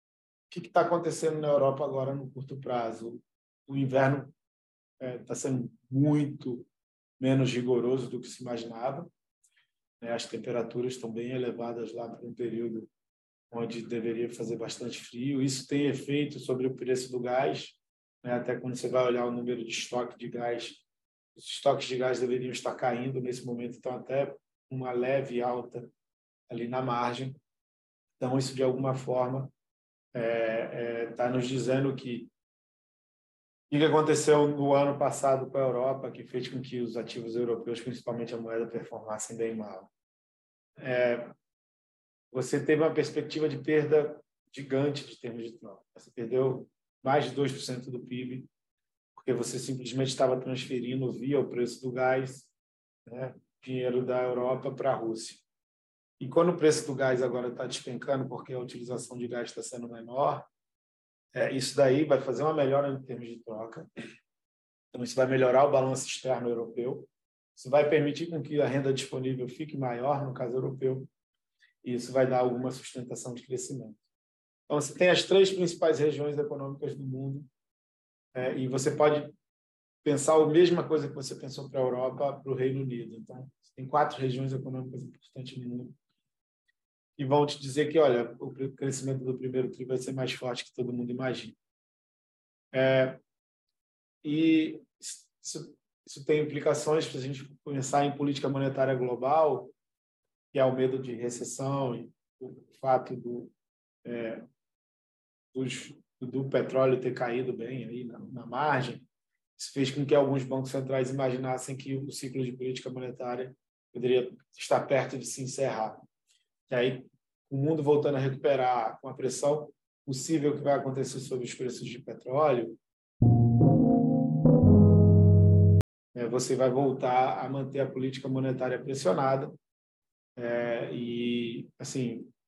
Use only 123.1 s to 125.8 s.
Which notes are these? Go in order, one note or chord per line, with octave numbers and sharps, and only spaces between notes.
A#2
C3 D#3 A#3 C4
D#3 B3
G2 E3 G#3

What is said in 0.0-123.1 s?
que está acontecendo na Europa agora no curto prazo? O inverno está é, sendo muito menos rigoroso do que se imaginava. Né? As temperaturas estão bem elevadas lá para um período onde deveria fazer bastante frio. Isso tem efeito sobre o preço do gás né? até quando você vai olhar o número de estoque de gás, os estoques de gás deveriam estar caindo nesse momento, então até uma leve alta ali na margem. Então, isso de alguma forma está é, é, tá nos dizendo que o que aconteceu no ano passado com a Europa, que fez com que os ativos europeus, principalmente a moeda, performassem bem mal. É, você teve uma perspectiva de perda gigante de termos de troca. Você perdeu mais de 2% do PIB, porque você simplesmente estava transferindo via o preço do gás né, dinheiro da Europa para a Rússia. E quando o preço do gás agora está despencando, porque a utilização de gás está sendo menor, é, isso daí vai fazer uma melhora em termos de troca. Então, isso vai melhorar o balanço externo europeu. Isso vai permitir com que a renda disponível fique maior, no caso europeu, e isso vai dar alguma sustentação de crescimento. Então, você tem as três principais regiões econômicas do mundo é, e você pode pensar a mesma coisa que você pensou para a Europa, para o Reino Unido. Então, você tem quatro regiões econômicas importantes no mundo e vão te dizer que, olha, o crescimento do primeiro tri vai ser mais forte que todo mundo imagina. É, e isso, isso tem implicações para a gente pensar em política monetária global, que é o medo de recessão e o fato do, é, dos, do petróleo ter caído bem aí na, na margem, isso fez com que alguns bancos centrais imaginassem que o ciclo de política monetária poderia estar perto de se encerrar. E aí, o mundo voltando a recuperar com a pressão possível que vai acontecer sobre os preços de petróleo,